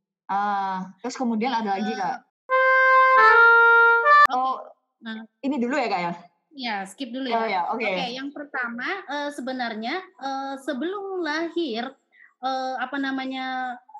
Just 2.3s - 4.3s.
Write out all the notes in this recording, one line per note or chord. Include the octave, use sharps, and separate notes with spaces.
C5
A4
A#4
D5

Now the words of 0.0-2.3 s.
Ah, terus kemudian ada lagi kak.